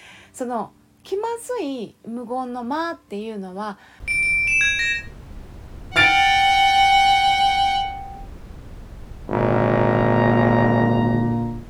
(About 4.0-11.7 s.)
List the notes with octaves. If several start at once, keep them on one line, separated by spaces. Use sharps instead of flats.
D7
D7
E7
G#6
A#6
F#5 G5 F6 A6 D7
G#1 A#2 D3 A#5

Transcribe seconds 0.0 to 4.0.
その気まずい無言の間っていうのは